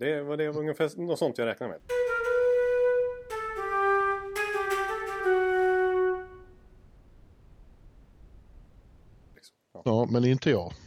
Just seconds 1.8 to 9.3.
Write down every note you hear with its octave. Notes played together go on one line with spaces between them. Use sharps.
B4
A#4
B4
A4
G4
G#4
G4
G4
A4
G4
F#4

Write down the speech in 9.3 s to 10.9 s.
Liksom. Ja. Ja, men inte jag.